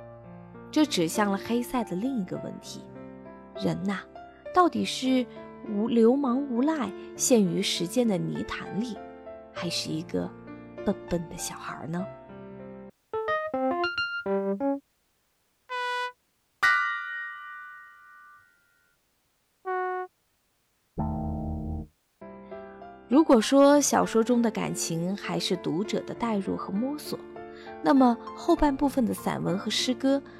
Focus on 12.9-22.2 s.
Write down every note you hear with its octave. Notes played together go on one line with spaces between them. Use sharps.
A4
D#5
C4
F4
F6
F6
G3
C#4
B4
D6 F6 F#6 A#6 B6
F#4
E1 D#2 D#3 A3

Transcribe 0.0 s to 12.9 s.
这指向了黑塞的另一个问题：人呐，到底是无流氓无赖，陷于时间的泥潭里，还是一个笨笨的小孩呢？